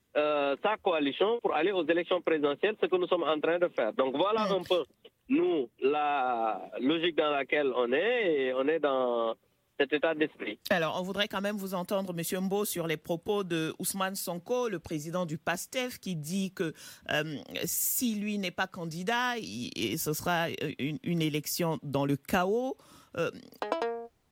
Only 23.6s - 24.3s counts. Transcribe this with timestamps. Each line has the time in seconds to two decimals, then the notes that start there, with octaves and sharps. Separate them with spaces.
23.62 G#3
23.72 E4
23.82 A#3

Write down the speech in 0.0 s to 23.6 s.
sa coalition pour aller aux élections présidentielles, ce que nous sommes en train de faire. Donc voilà un peu, nous, la logique dans laquelle on est, et on est dans cet état d'esprit. Alors, on voudrait quand même vous entendre, Monsieur Mbo, sur les propos de Ousmane Sonko, le président du PASTEF, qui dit que euh, si lui n'est pas candidat, et ce sera une, une, élection dans le chaos. Euh,